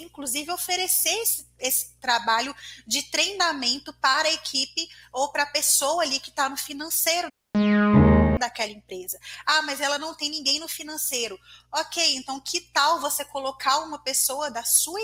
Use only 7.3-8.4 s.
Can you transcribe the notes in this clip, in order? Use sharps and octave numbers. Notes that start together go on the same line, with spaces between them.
G#3
D#2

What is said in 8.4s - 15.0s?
daquela empresa. Ah, mas ela não tem ninguém no financeiro. Ok, então que tal você colocar uma pessoa da sua